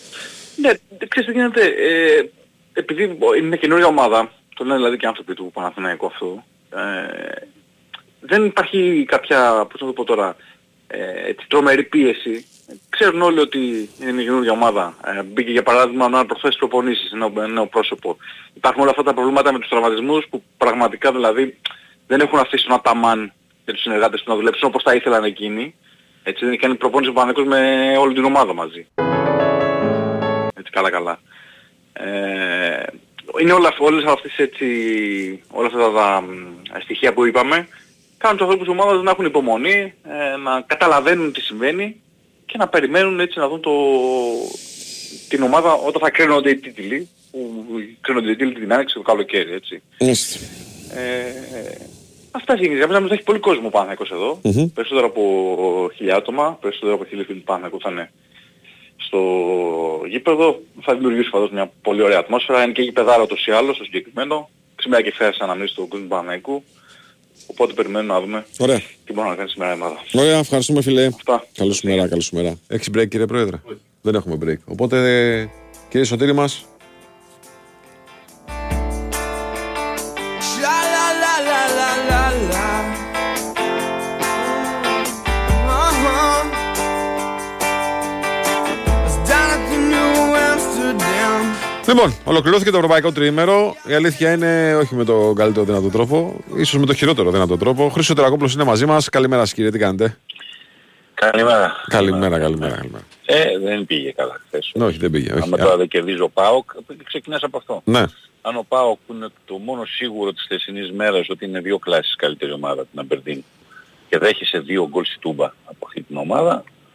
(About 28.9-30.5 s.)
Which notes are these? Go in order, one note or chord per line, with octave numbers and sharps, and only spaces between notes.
G#1 F#2 C#3 E3 G#4 B4
A4 C#5
B4 D5
C#5 E5
C#5 E5
A1 A2 G#3
A4 C#5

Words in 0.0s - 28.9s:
Ναι, ξέρεις τι γίνεται, ε, επειδή είναι μια καινούργια ομάδα, το λένε δηλαδή και άνθρωποι του Παναθηναϊκού αυτό, ε, δεν υπάρχει κάποια, πώς να το πω τώρα, ε, έτσι, τρομερή πίεση. Ξέρουν όλοι ότι είναι μια καινούργια ομάδα. Ε, μπήκε για παράδειγμα να προφέσει προπονήσεις, ένα νέο πρόσωπο. Υπάρχουν όλα αυτά τα προβλήματα με τους τραυματισμούς που πραγματικά δηλαδή δεν έχουν αφήσει τον Αταμάν και τους συνεργάτες του να δουλέψουν όπως θα ήθελαν εκείνοι. Έτσι δεν κάνει προπόνηση ο Παναθηναϊκός με όλη την ομάδα μαζί.